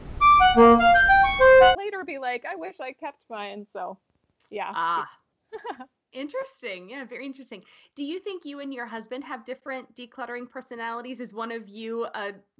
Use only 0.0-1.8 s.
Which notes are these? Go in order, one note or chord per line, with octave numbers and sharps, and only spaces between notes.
D6
F#5
A#3
F5
G6
G5
C#6
C5
F#5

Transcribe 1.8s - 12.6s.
later be like, I wish I kept mine. So yeah. Ah. Interesting. Yeah, very interesting. Do you think you and your husband have different decluttering personalities? Is one of you uh,